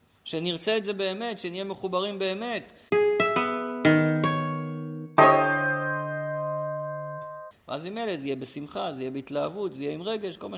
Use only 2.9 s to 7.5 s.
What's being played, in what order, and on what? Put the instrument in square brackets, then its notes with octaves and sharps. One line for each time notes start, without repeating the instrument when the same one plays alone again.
[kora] G#4
E5
B3
D#3
C#5
[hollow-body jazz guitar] D3 C#5 [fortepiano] E4 G4 A4 [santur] C5 D#5 D#6